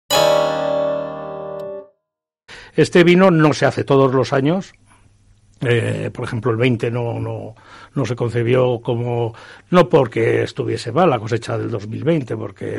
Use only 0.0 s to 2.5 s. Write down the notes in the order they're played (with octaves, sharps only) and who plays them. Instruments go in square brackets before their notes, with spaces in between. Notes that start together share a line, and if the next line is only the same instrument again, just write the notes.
[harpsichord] D#2 G#5 B5 [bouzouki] G3 C#4 D4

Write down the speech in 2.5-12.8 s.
este vino no se hace todos los años eh, por ejemplo, el 20 no, no, no se concebió como, no porque estuviese mal la cosecha del 2020, porque